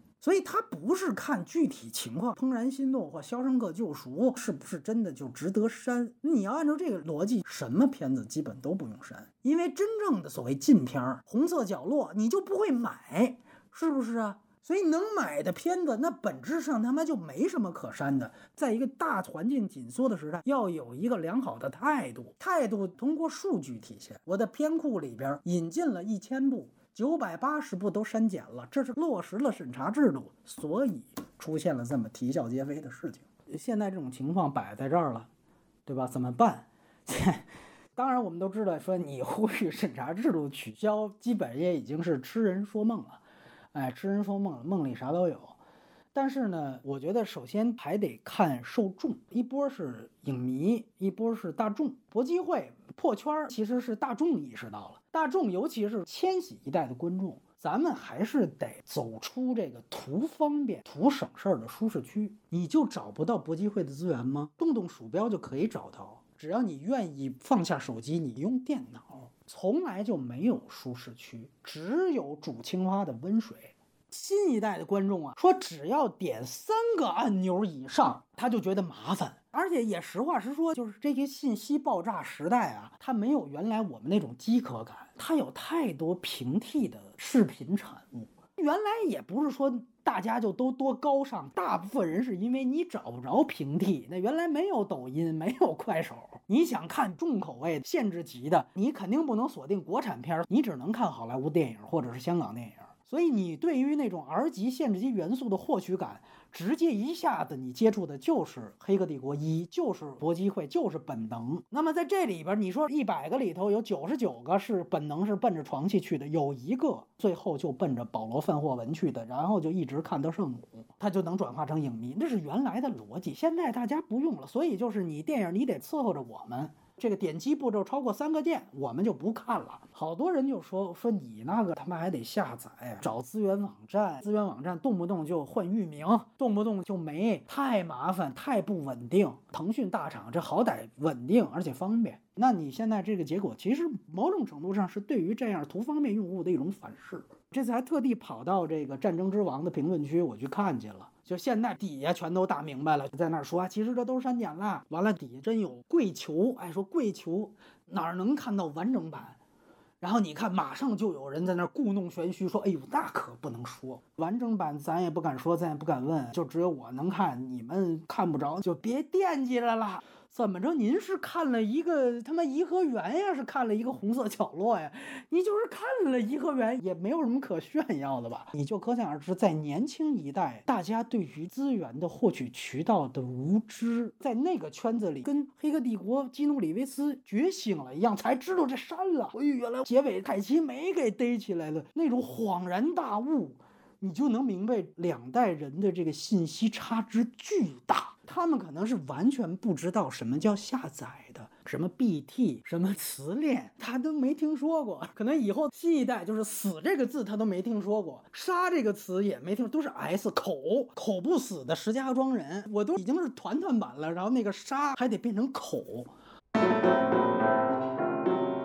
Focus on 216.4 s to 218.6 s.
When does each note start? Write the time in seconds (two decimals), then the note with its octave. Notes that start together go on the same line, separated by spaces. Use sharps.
216.54 A#1 A3
216.62 F#3
216.70 A3
216.83 A2 F#3 A3 C4
217.11 A#1 F#3
217.40 A2 A3 C4
217.69 C3
217.97 D#3 A3 C#4 F4
218.26 C3 F#3